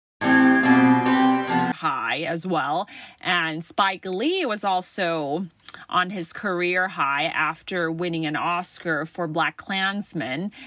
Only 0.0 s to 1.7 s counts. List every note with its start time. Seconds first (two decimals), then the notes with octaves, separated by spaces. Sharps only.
0.21 A2 E3 G3 C4
0.63 B2 G3 C4 F4
1.05 G3 C4 G4 B4
1.47 C3 F3 B3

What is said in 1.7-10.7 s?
high as well, and Spike Lee was also on his career high after winning an Oscar for BlacKkKlansman.